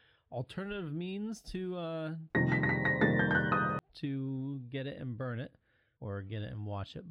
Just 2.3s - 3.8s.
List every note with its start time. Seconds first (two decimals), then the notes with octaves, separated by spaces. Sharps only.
2.35 F2 C3 D#3 G3 A#3 A#6
2.52 B6
2.63 A#6
2.69 B6
2.85 A#6
3.01 F2 C3 D#3 G3 A#3 A6
3.19 G6
3.31 G6
3.35 F#6
3.52 D#6